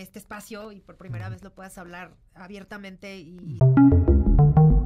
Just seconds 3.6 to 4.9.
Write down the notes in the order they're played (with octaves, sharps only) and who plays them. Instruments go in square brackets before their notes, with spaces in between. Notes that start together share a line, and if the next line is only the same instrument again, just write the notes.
[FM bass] C3
C#4
F2
C#2
E1
D3
D#3
G1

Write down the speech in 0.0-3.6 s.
este espacio y por primera vez lo puedas hablar abiertamente y,